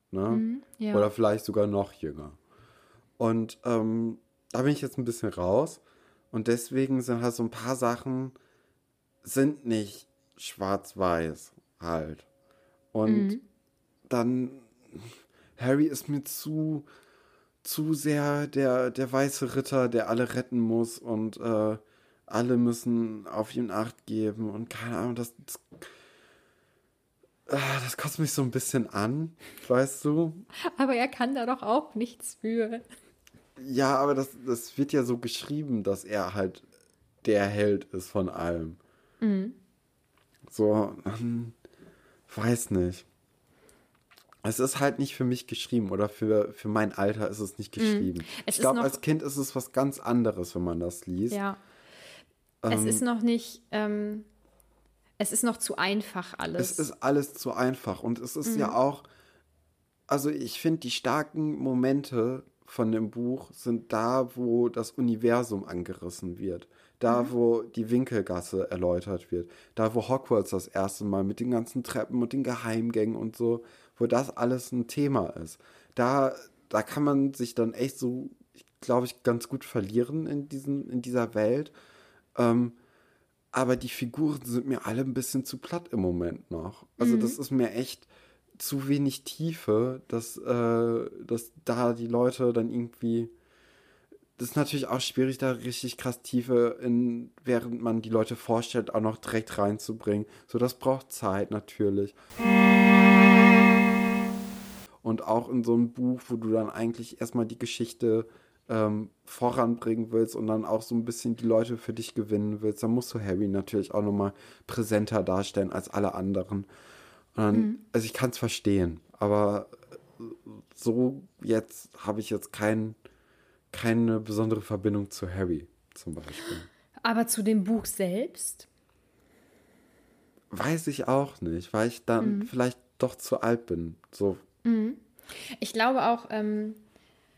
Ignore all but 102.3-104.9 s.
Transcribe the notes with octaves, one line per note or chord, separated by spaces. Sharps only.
G3 A#3